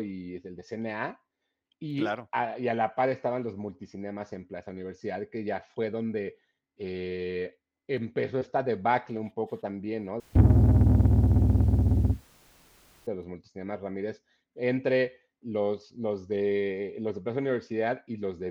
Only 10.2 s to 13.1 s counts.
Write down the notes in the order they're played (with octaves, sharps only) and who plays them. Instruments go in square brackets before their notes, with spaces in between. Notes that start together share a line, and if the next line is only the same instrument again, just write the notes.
[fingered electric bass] C2 F2 G#2 B2